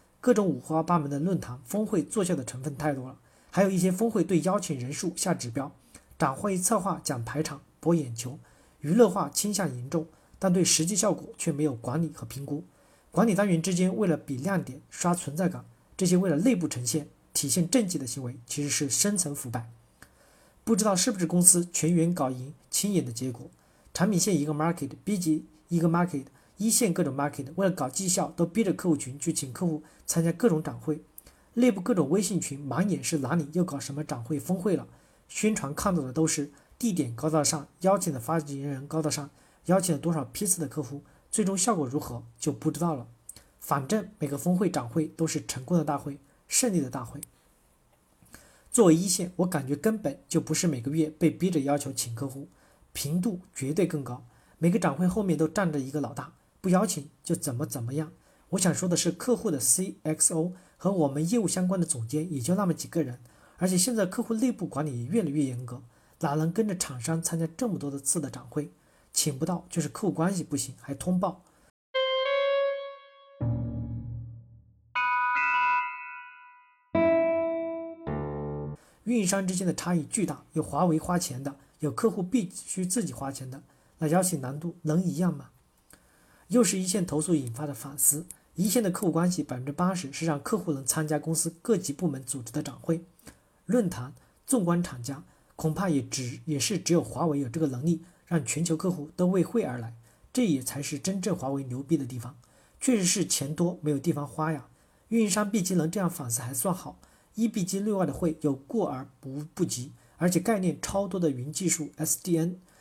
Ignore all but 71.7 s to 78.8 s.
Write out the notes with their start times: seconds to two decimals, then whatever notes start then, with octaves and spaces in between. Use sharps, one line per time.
71.95 C5
72.25 C#5
73.41 D1 A#2 C#4 D4
74.95 B5 D#6 F#6 C#7 D#7
75.35 F6 F#6 B6 C7 D#7 E7
75.54 B5
76.95 E4
78.07 D2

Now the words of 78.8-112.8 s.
运营商之间的差异巨大，有华为花钱的，有客户必须自己花钱的，那邀请难度能一样吗？又是一线投诉引发的反思，一线的客户关系百分之八十是让客户能参加公司各级部门组织的展会、论坛，纵观厂家。恐怕也只也是只有华为有这个能力，让全球客户都为会而来，这也才是真正华为牛逼的地方。确实是钱多没有地方花呀。运营商 B 机能这样反思还算好，一 B 机内外的会有过而不不及，而且概念超多的云技术、SDN、